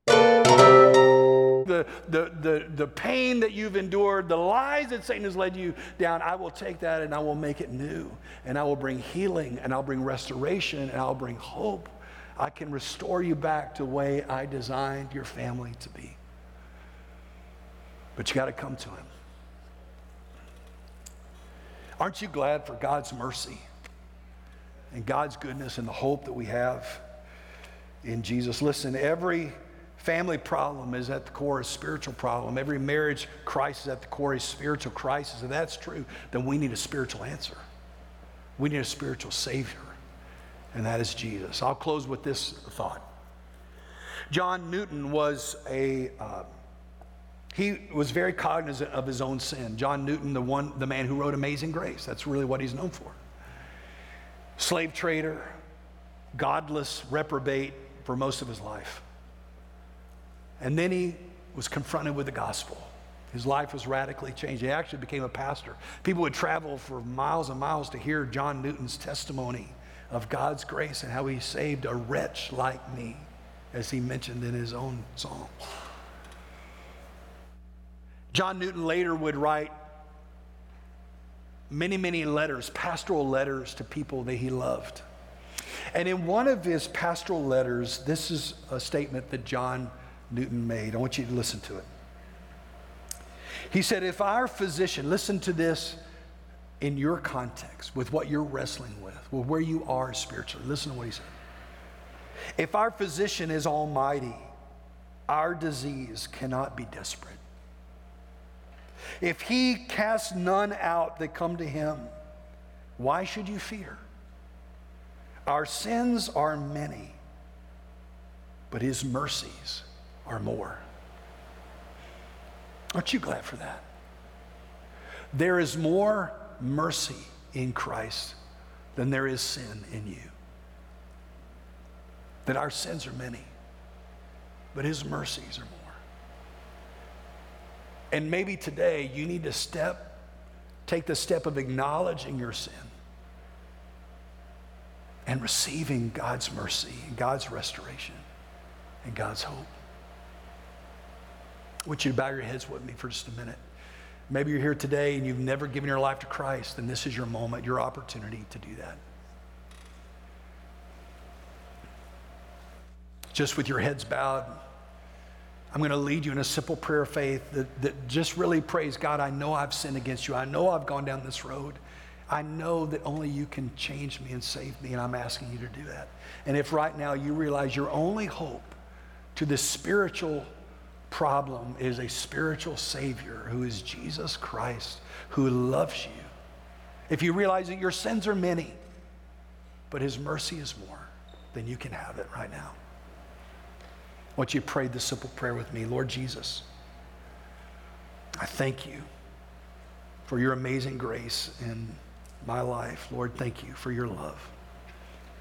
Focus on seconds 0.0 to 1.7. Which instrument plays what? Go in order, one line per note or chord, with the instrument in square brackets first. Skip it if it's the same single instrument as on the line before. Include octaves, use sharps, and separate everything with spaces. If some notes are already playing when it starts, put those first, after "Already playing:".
[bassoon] A#3 [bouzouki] A4 B4 D5
[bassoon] B2 [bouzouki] A3 A#5
[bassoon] C3 [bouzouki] G3 E5
[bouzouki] A#5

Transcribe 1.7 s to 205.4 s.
the, the, the, the pain that you've endured, the lies that Satan has led you down. I will take that and I will make it new. And I will bring healing and I'll bring restoration and I'll bring hope. I can restore you back to the way I designed your family to be. But you got to come to him. Aren't you glad for God's mercy and God's goodness and the hope that we have in Jesus? Listen, every family problem is at the core a spiritual problem. Every marriage crisis at the core is a spiritual crisis. If that's true, then we need a spiritual answer. We need a spiritual Savior, and that is Jesus. I'll close with this thought. John Newton was a uh, he was very cognizant of his own sin. John Newton, the one, the man who wrote Amazing Grace, that's really what he's known for. Slave trader, godless reprobate for most of his life. And then he was confronted with the gospel. His life was radically changed. He actually became a pastor. People would travel for miles and miles to hear John Newton's testimony of God's grace and how he saved a wretch like me, as he mentioned in his own song. John Newton later would write many, many letters, pastoral letters to people that he loved. And in one of his pastoral letters, this is a statement that John Newton made. I want you to listen to it. He said, If our physician, listen to this in your context, with what you're wrestling with, with where you are spiritually. Listen to what he said. If our physician is almighty, our disease cannot be desperate. If he casts none out that come to him, why should you fear? Our sins are many, but his mercies are more. Aren't you glad for that? There is more mercy in Christ than there is sin in you. That our sins are many, but his mercies are more. And maybe today you need to step, take the step of acknowledging your sin and receiving God's mercy and God's restoration and God's hope. I want you to bow your heads with me for just a minute. Maybe you're here today and you've never given your life to Christ, and this is your moment, your opportunity to do that. Just with your heads bowed, I'm going to lead you in a simple prayer of faith that, that just really prays God, I know I've sinned against you. I know I've gone down this road. I know that only you can change me and save me, and I'm asking you to do that. And if right now you realize your only hope to this spiritual problem is a spiritual Savior who is Jesus Christ, who loves you, if you realize that your sins are many, but His mercy is more, then you can have it right now. Want you prayed pray this simple prayer with me Lord Jesus, I thank you for your amazing grace in my life. Lord, thank you for your love.